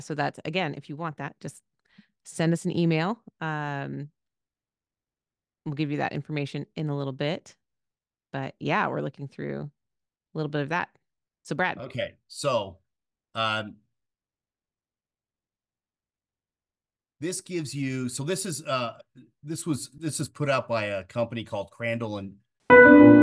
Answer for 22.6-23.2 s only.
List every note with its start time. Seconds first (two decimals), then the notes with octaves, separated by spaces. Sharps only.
22.70 B3 B4
22.85 D4
23.00 A#2